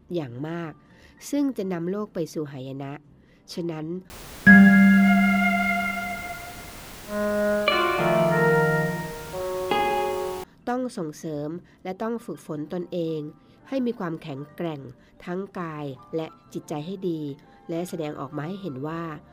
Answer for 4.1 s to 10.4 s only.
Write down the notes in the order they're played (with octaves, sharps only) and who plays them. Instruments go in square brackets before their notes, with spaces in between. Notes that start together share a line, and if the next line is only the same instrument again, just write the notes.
[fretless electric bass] G3 [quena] F5 [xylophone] G#6
[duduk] G#3
[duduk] F4 [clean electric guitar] F#4 D5
[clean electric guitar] D#3 F3 [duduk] A3
[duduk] A#4
[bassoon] F#3
[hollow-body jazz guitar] G#4